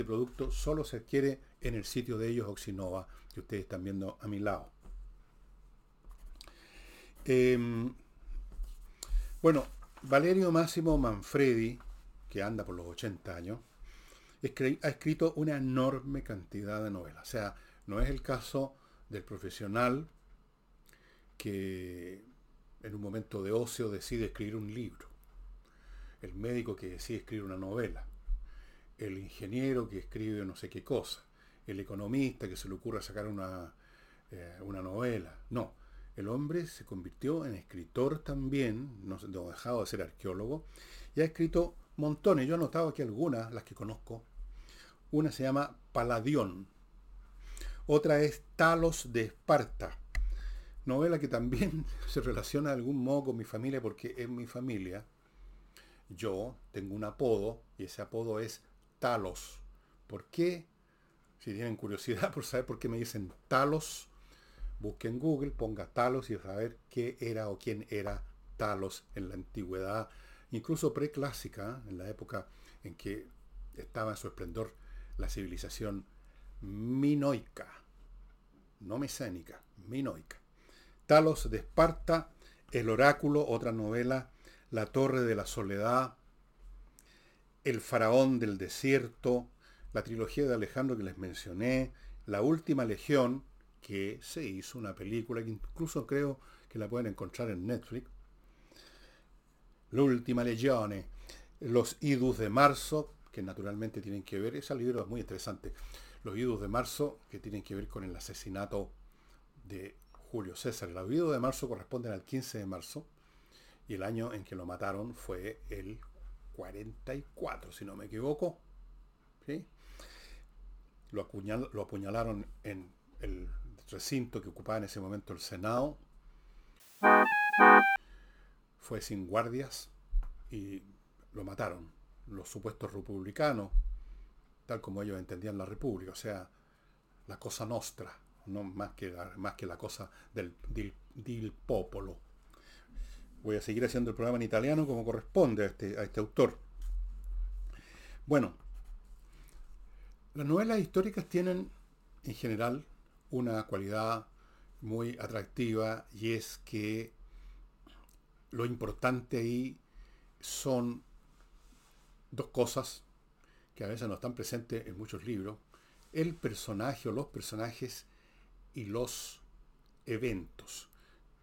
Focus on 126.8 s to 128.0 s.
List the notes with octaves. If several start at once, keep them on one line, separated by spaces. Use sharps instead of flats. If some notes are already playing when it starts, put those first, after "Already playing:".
G#3 B3 D#4 F#4 G5
A5
G#5
G#5
G#3 B3 D#4 F#4 G5